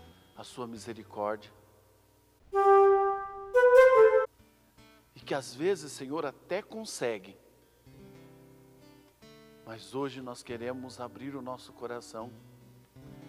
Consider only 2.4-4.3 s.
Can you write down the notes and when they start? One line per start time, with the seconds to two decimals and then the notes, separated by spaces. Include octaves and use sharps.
2.53 G4
3.54 B4
3.75 C5
3.95 A4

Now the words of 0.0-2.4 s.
a sua misericórdia.